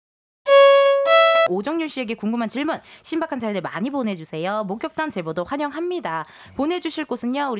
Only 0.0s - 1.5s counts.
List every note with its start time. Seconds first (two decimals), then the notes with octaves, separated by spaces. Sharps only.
0.48 C#5
1.07 E5